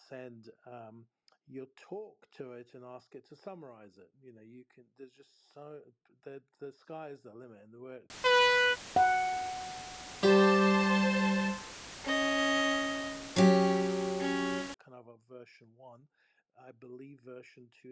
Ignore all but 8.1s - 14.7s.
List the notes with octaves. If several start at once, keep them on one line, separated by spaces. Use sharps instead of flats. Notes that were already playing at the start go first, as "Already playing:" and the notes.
B4
F#5
G3 G4 C5 A5
C#4 D#5
F#3 C#4 G4
C#4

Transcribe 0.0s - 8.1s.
send um, your talk to it and ask it to summarize it. You know you can there's just so the the sky is the limit and we're